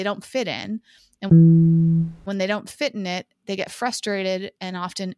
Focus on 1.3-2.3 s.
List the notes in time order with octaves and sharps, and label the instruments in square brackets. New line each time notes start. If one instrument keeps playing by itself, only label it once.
[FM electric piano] E3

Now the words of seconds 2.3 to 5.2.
when they don't fit in it, they get frustrated and often